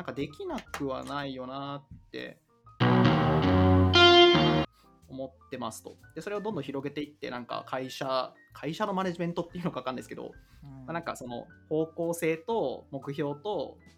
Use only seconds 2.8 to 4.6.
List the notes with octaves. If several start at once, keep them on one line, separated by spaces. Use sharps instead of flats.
B1
D#2
F#2
F4
D#2